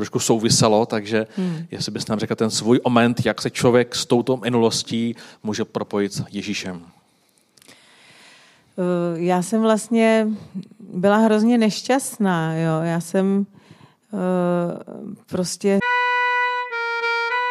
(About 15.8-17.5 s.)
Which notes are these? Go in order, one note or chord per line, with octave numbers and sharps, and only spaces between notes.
B4
A#4
A#4
B4